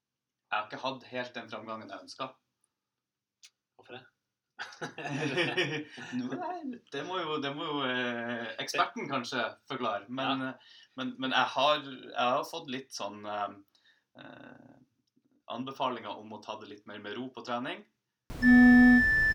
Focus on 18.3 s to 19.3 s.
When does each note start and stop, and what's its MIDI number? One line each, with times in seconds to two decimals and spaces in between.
18.42 18.97 59
18.42 19.31 93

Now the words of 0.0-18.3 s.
jeg har ikke hatt helt den framgangen jeg ønska. Hvorfor det? Nei, det må jo, det må jo eh, eksperten kanskje forklare. Men, men, men jeg, har, jeg har fått litt sånn eh, eh, anbefalinger om å ta det litt mer med ro på trening.